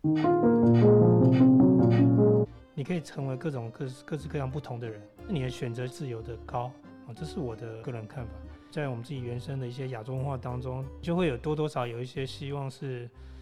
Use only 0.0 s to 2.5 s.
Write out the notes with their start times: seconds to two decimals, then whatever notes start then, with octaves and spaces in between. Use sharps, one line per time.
0.04 D#3
0.24 F4
0.43 A#3
0.63 A#2
0.81 G#3
1.01 F3
1.21 C3
1.40 C4
1.60 F#3
1.79 A#2
1.98 C#4
2.18 G#3